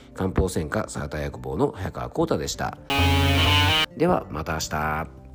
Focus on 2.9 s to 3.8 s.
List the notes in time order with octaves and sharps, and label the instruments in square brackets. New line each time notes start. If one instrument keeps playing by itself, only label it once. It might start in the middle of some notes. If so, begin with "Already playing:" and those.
Already playing: [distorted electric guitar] C#3
[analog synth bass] F2
[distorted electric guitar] D#3
[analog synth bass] F#2 [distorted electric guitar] D3
[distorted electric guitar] D#3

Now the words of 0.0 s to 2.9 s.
漢方専科サーター薬房の早川幸太でした。